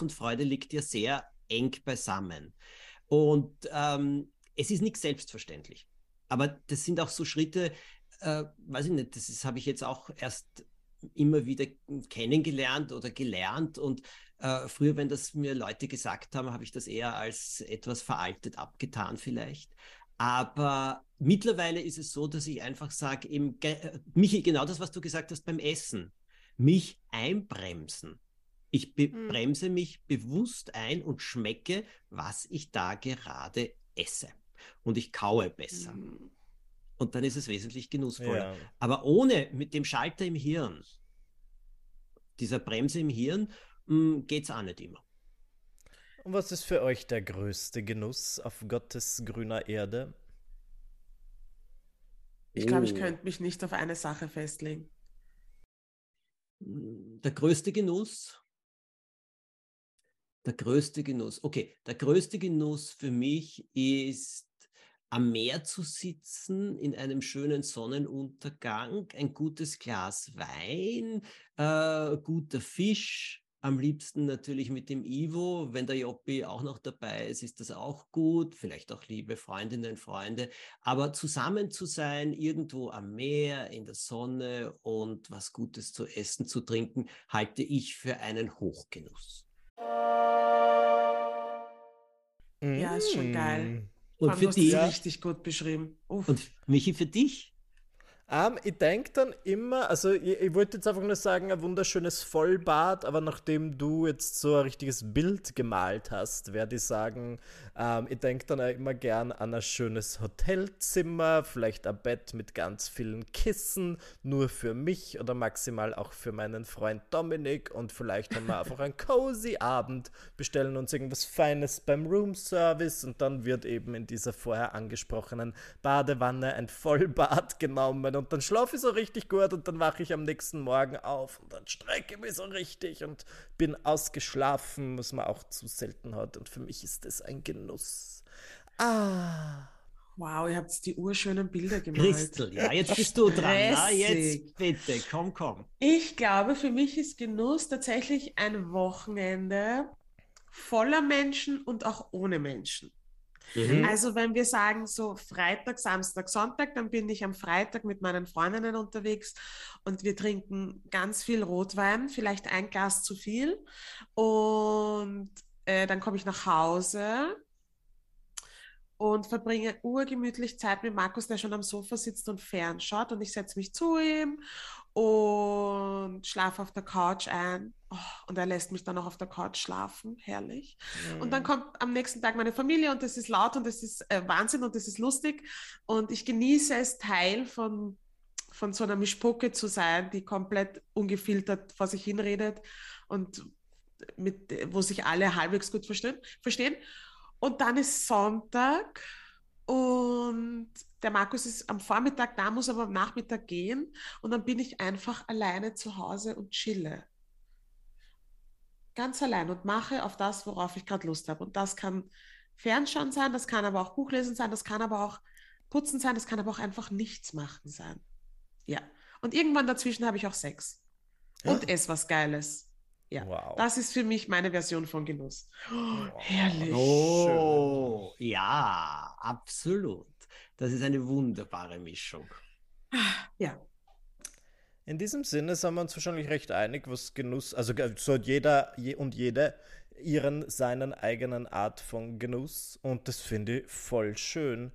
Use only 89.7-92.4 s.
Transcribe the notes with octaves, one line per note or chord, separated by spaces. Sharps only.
A#3 D5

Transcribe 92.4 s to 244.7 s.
Ja, ist schon geil. Und allem, für du hast dich? richtig gut beschrieben. Uff. Und Michi, für dich? Ähm, ich denke dann immer, also ich, ich wollte jetzt einfach nur sagen, ein wunderschönes Vollbad, aber nachdem du jetzt so ein richtiges Bild gemalt hast, werde ich sagen, ähm, ich denke dann immer gern an ein schönes Hotelzimmer, vielleicht ein Bett mit ganz vielen Kissen, nur für mich oder maximal auch für meinen Freund Dominik und vielleicht haben wir einfach einen cozy Abend, bestellen uns irgendwas Feines beim Roomservice und dann wird eben in dieser vorher angesprochenen Badewanne ein Vollbad genommen und dann schlafe ich so richtig gut und dann wache ich am nächsten Morgen auf und dann strecke ich mich so richtig und bin ausgeschlafen, was man auch zu selten hat und für mich ist das ein Genuss. Ah. Wow, ihr habt die urschönen Bilder gemalt. Christel, ja, jetzt bist du dran. Na, jetzt bitte, komm, komm. Ich glaube, für mich ist Genuss tatsächlich ein Wochenende voller Menschen und auch ohne Menschen. Mhm. Also wenn wir sagen so Freitag, Samstag, Sonntag, dann bin ich am Freitag mit meinen Freundinnen unterwegs und wir trinken ganz viel Rotwein, vielleicht ein Glas zu viel. Und äh, dann komme ich nach Hause und verbringe urgemütlich Zeit mit Markus, der schon am Sofa sitzt und fernschaut und ich setze mich zu ihm und schlafe auf der Couch ein. Oh, und er lässt mich dann auch auf der Couch schlafen, herrlich. Und dann kommt am nächsten Tag meine Familie und es ist laut und es ist äh, Wahnsinn und es ist lustig und ich genieße es, Teil von, von so einer Mischpoke zu sein, die komplett ungefiltert vor sich hinredet und mit, wo sich alle halbwegs gut verstehen. verstehen. Und dann ist Sonntag und der Markus ist am Vormittag da, muss aber am Nachmittag gehen und dann bin ich einfach alleine zu Hause und chille. Ganz allein und mache auf das, worauf ich gerade Lust habe. Und das kann Fernschauen sein, das kann aber auch Buchlesen sein, das kann aber auch Putzen sein, das kann aber auch einfach nichts machen sein. Ja. Und irgendwann dazwischen habe ich auch Sex. Und ess was Geiles. Ja. Wow. Das ist für mich meine Version von Genuss. Oh, herrlich. Oh, ja, absolut. Das ist eine wunderbare Mischung. Ja. In diesem Sinne sind wir uns wahrscheinlich recht einig, was Genuss, also so hat jeder je und jede ihren seinen eigenen Art von Genuss und das finde ich voll schön.